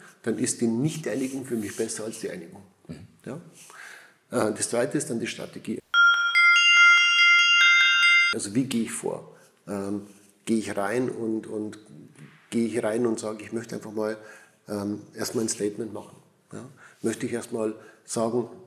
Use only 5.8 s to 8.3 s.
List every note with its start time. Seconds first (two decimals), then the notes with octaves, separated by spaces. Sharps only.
5.94 F6
6.14 F6
6.35 C7
6.56 F7
6.77 F6
6.98 F6
7.19 C7
7.39 F7
7.61 G6
7.81 G6
8.03 C7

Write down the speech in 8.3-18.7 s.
Also wie gehe ich vor? Ähm, gehe ich rein und, und gehe ich rein und sage, ich möchte einfach mal ähm, erstmal ein Statement machen. Ja? Möchte ich erstmal sagen,